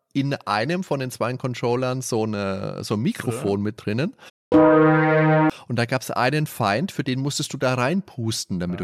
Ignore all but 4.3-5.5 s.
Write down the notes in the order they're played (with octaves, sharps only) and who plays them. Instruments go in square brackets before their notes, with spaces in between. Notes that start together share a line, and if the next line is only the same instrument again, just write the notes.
[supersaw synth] D#3 [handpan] D#4 B4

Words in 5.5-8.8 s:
Und da gab es einen Feind, für den musstest du da reinpusten, damit ah.